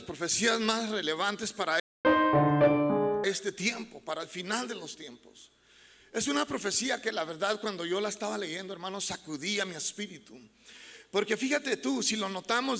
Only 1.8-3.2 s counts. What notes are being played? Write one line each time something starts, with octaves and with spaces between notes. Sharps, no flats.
D#4 C5
D3
D3 D5
G#3